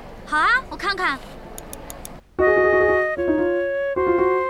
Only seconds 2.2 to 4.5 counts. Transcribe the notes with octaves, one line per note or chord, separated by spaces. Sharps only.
F#4 D#5
G#4
F#4
G#4
F#4
G#4
F#4
F4 C#5
D#4
F4
F#4 C5
F4
F#4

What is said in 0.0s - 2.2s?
好啊，我看看。